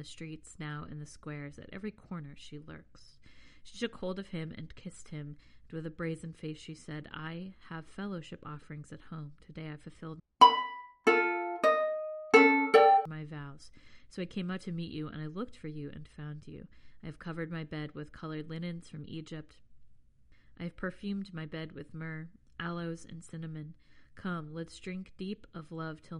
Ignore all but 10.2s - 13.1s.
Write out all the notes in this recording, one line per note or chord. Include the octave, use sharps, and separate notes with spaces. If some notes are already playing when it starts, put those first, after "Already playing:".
B5
F4 A4
D#5
C#4 A4
A4 D5 G5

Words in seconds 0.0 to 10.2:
the streets, now in the squares. At every corner she lurks. She took hold of him and kissed him, and with a brazen face she said, I have fellowship offerings at home. Today I fulfilled